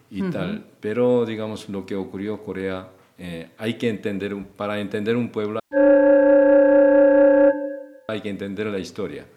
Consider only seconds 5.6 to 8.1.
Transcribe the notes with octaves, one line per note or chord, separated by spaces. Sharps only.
D4 C5 C#5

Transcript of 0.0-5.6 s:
y tal. Pero, digamos, lo que ocurrió en Corea, eh, hay que entender, para entender un pueblo